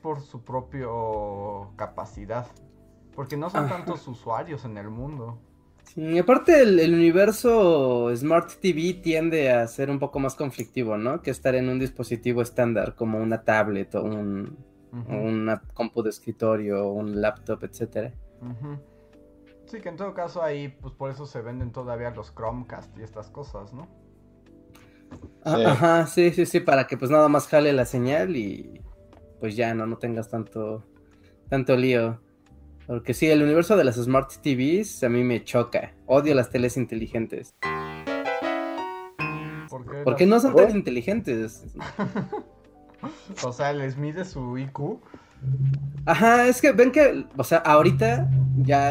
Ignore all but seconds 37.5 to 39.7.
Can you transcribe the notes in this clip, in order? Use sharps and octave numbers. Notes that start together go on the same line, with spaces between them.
D#2 G4 C6 B6
C#4 A#4 D5 E5
B4 C5 E5 G5 G#5
C#4 E4 D#5 E5 F#5
F#4 A#5
D2 D#3 C6 D#7 E7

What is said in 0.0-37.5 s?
por su propio capacidad. Porque no son Ajá. tantos usuarios en el mundo. Sí, aparte el, el universo Smart TV tiende a ser un poco más conflictivo, ¿no? Que estar en un dispositivo estándar como una tablet o un, una compu de escritorio o un laptop, etcétera. Sí, que en todo caso ahí, pues por eso se venden todavía los Chromecast y estas cosas, ¿no? Ah, Sí. Ajá, sí, sí, sí, para que pues nada más jale la señal y pues ya no, no tengas tanto, tanto lío. Porque sí, el universo de las Smart TVs a mí me choca. Odio las teles inteligentes.